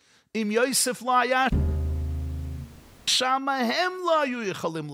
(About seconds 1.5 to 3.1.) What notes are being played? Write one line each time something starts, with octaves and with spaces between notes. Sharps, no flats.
D#2 C3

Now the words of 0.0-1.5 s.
אם יוסף לא היה